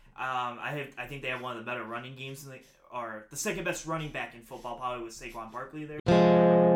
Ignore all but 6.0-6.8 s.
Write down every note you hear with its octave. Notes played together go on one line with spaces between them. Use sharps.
C3 F3 G#3